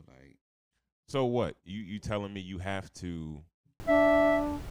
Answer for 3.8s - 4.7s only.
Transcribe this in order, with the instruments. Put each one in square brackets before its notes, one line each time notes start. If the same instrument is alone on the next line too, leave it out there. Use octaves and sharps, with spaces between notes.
[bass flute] D4 [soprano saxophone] E5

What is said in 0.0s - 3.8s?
Like So what? You you telling me you have to